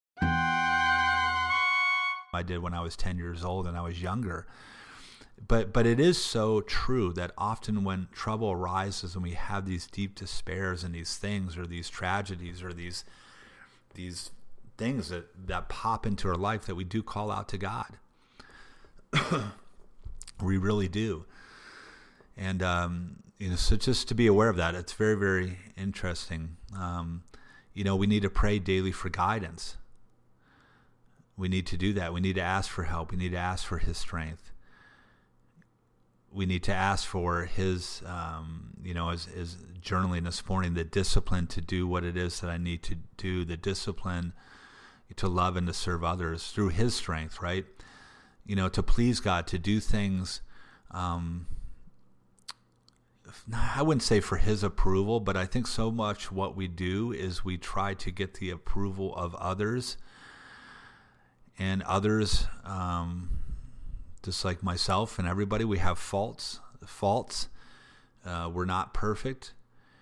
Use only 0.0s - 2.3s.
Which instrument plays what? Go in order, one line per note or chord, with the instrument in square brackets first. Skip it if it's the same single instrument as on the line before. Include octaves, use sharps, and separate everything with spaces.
[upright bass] E2 E4 [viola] F#5 C6 [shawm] G5
[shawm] C#6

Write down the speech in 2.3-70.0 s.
I did when I was 10 years old and I was younger. But, but it is so true that often when trouble arises and we have these deep despairs and these things or these tragedies or these, these things that, that pop into our life that we do call out to God we really do. And um, you know, so just to be aware of that, it's very, very interesting. Um, you know, we need to pray daily for guidance. We need to do that. We need to ask for help. We need to ask for His strength. We need to ask for His, um, you know, as, as journaling this morning, the discipline to do what it is that I need to do, the discipline to love and to serve others through His strength, right? you know, to please God, to do things. Um, I wouldn't say for His approval, but I think so much what we do is we try to get the approval of others, and others, um, just like myself and everybody, we have faults. Faults. Uh, we're not perfect.